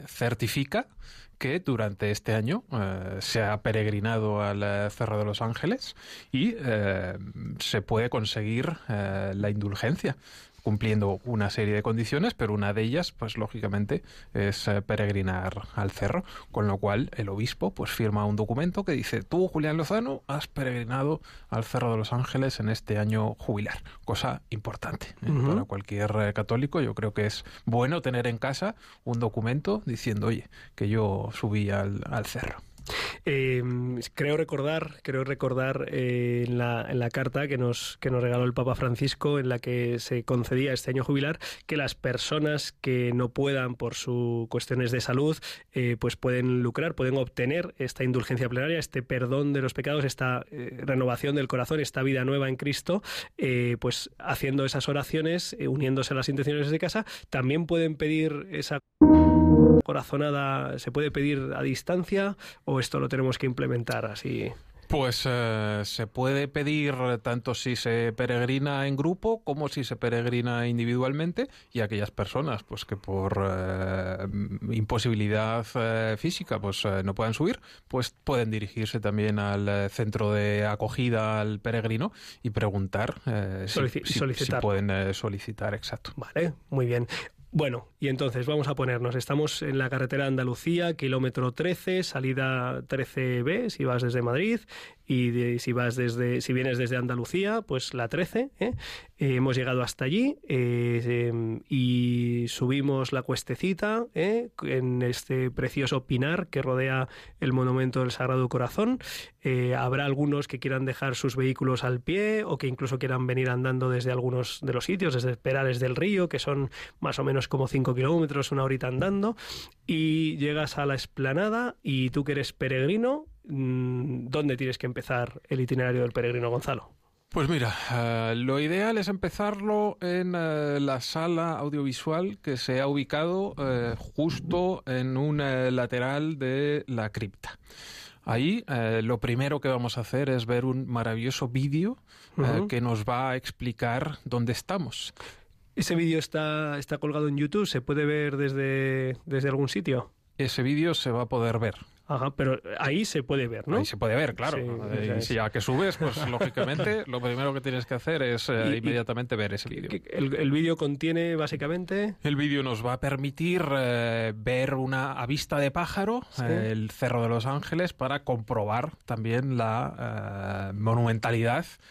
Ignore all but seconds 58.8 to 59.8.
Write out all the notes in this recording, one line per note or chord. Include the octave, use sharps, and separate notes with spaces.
E2 D#4
E2
D#3 A#3
B3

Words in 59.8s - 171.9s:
corazonada, se puede pedir a distancia o esto lo tenemos que implementar así? Pues eh, se puede pedir tanto si se peregrina en grupo como si se peregrina individualmente y aquellas personas pues que por eh, imposibilidad eh, física pues no puedan subir, pues pueden dirigirse también al centro de acogida al peregrino y preguntar si, si pueden solicitar, exacto. Vale, muy bien. Bueno, y entonces vamos a ponernos. Estamos en la carretera Andalucía, kilómetro 13, salida 13B, si vas desde Madrid, y de- si vas desde, si vienes desde Andalucía, pues la 13. ¿eh? Eh, hemos llegado hasta allí eh, eh, y subimos la cuestecita ¿eh? en este precioso pinar que rodea el monumento del Sagrado Corazón. Habrá algunos que quieran dejar sus vehículos al pie o que incluso quieran venir andando desde algunos de los sitios, desde Perales del Río, que son más o menos como 5 kilómetros, una horita andando, y llegas a la explanada y tú que eres peregrino, ¿dónde tienes que empezar el itinerario del peregrino, Gonzalo? Pues mira, eh, lo ideal es empezarlo en eh, la sala audiovisual que se ha ubicado eh, justo en un lateral de la cripta. Ahí eh, lo primero que vamos a hacer es ver un maravilloso vídeo eh, que nos va a explicar dónde estamos. Ese vídeo está, está colgado en YouTube, ¿se puede ver desde, desde algún sitio? Ese vídeo se va a poder ver. Ajá, pero ahí se puede ver, ¿no? Ahí se puede ver, claro. Sí, y si ya que subes, pues lógicamente lo primero que tienes que hacer es eh, Y- y- inmediatamente ver ese vídeo. El, el vídeo contiene básicamente... El vídeo nos va a permitir eh, ver una a vista de pájaro Sí. eh, el Cerro de los Ángeles para comprobar también la monumentalidad